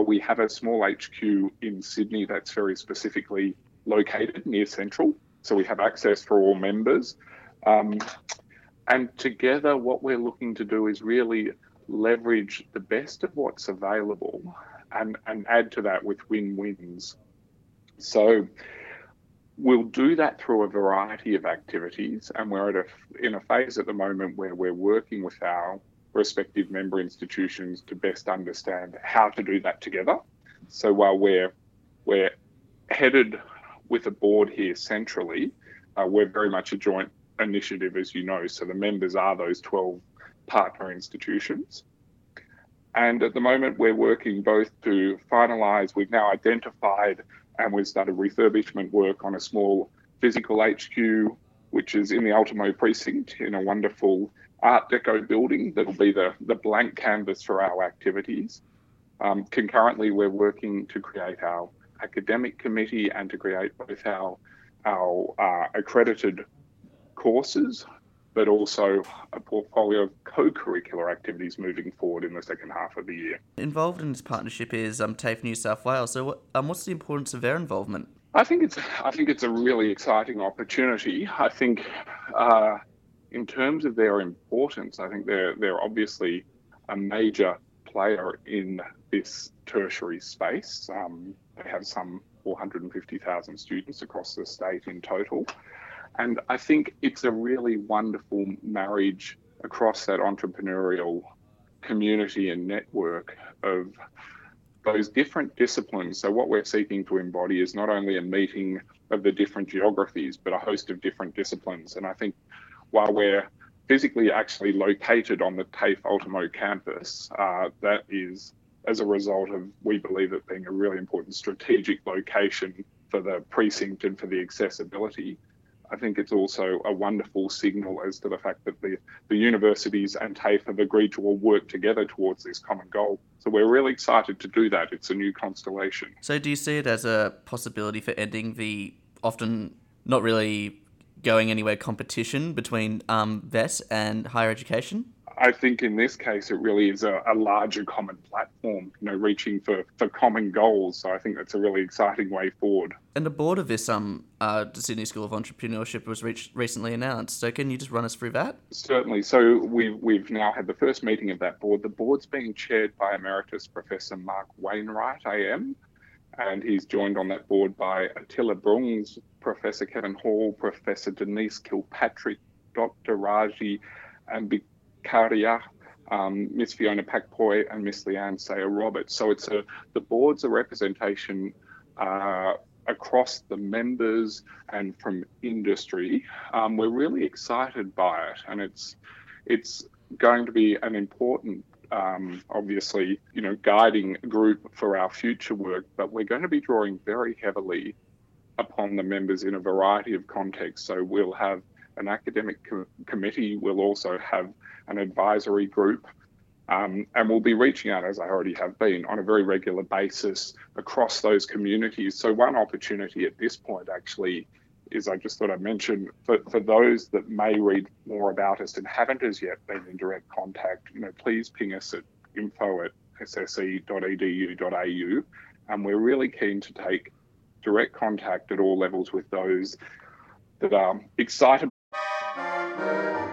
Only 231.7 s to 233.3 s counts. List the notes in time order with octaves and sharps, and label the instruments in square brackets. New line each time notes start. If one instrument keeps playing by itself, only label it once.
[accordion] D5 D#5 G5 B5 C#6 D#6
F3 C#4 F4 D5 F5
E3 F#3 G3 D#4 A#4
E2 G2 D4 D5